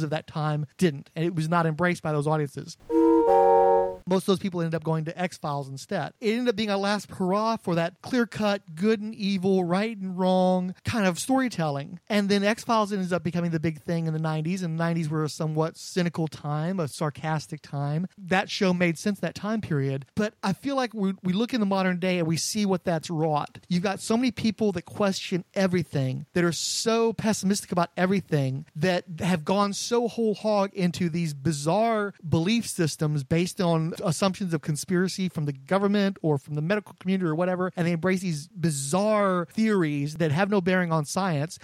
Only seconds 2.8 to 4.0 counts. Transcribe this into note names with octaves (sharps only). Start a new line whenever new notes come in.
E4 A#4
F#3 G5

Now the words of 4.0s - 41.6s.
Most of those people ended up going to X Files instead. It ended up being a last hurrah for that clear cut, good and evil, right and wrong kind of storytelling. And then X Files ends up becoming the big thing in the 90s, and the 90s were a somewhat cynical time, a sarcastic time. That show made sense that time period. But I feel like we, we look in the modern day and we see what that's wrought. You've got so many people that question everything, that are so pessimistic about everything, that have gone so whole hog into these bizarre belief systems based on assumptions of conspiracy from the government or from the medical community or whatever, and they embrace these bizarre theories that have no bearing on science.